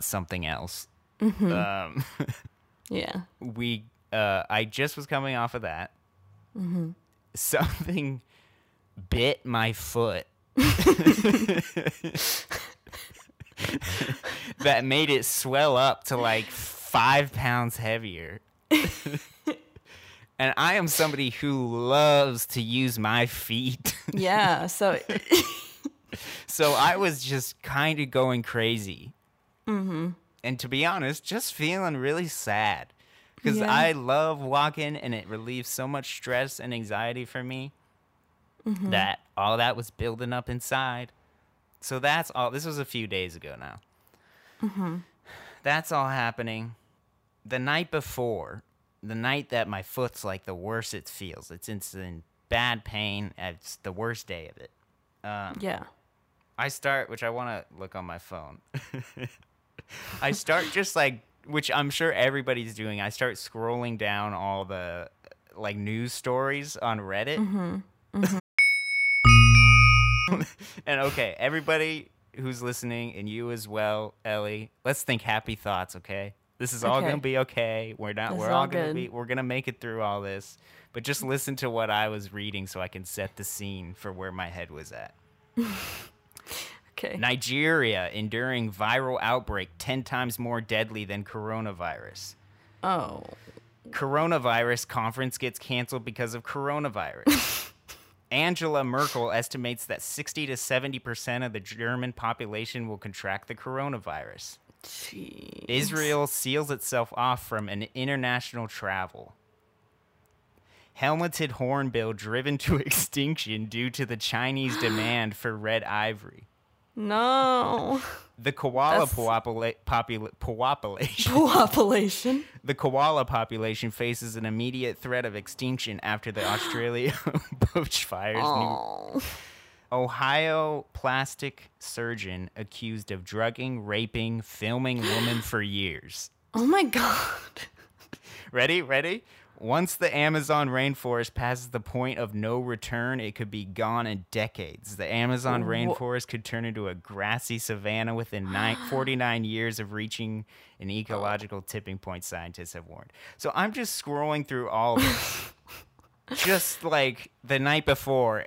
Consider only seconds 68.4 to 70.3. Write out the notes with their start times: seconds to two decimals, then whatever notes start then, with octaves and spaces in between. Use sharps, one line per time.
68.59 C#7
69.25 A1 A#2 D#6 C#7 D#7
69.55 D7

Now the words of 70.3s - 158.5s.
and okay, everybody who's listening, and you as well, Ellie, let's think happy thoughts, okay? This is all Okay. gonna be okay. We're not. This we're all all gonna be. We're gonna make it through all this. But just listen to what I was reading, so I can set the scene for where my head was at. Okay. Nigeria enduring viral outbreak 10 times more deadly than coronavirus. Oh. Coronavirus conference gets canceled because of coronavirus. Angela Merkel estimates that 60 to 70% of the German population will contract the coronavirus. Jeez. Israel seals itself off from an international travel. Helmeted hornbill driven to extinction due to the Chinese demand for red ivory. No. The koala That's- popula- popula- population. Population. The koala population faces an immediate threat of extinction after the Australia bushfires. New- Oh. Ohio plastic surgeon accused of drugging, raping, filming woman for years. Oh my god. Ready? Ready? Once the Amazon rainforest passes the point of no return, it could be gone in decades. The Amazon Wha- rainforest could turn into a grassy savanna within nine, 49 years of reaching an oh. ecological tipping point, scientists have warned. So I'm just scrolling through all of this, just like the night before,